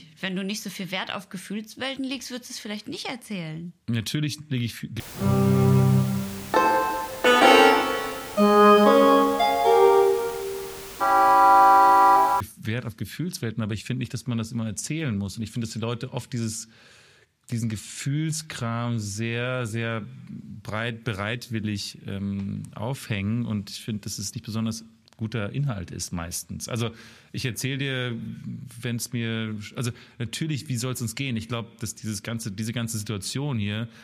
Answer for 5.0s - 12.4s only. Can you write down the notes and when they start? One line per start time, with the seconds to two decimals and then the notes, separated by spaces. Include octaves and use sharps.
5.17 G2 C3 G3
6.54 A4 C5
7.24 B3 A4
7.42 C4 C#4 F4 A4 A#4 G5
8.37 G#3 D#5
8.86 C#4 A#4
9.40 F5 G#5
9.65 G4 A#4
11.00 C#4 E4 G4